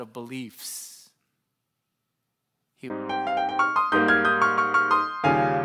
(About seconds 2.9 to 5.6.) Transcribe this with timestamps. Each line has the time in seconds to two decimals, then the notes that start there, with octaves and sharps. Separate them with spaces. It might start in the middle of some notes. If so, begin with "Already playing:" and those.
Already playing: G#2 G3 C4 D#4
3.09 G5
3.27 F5
3.37 G5
3.49 G5
3.59 C#6 F6
3.76 C6 D#6
3.92 G#2 G3 A#3 D#6 G6
4.08 F6 G#6
4.25 D#6 G6
4.42 C#6 F6
4.58 C#6 F6
4.74 C#6 F6
4.91 C6 D#6
5.23 D#2 C#3 G3 C#4 F4 F5 G#5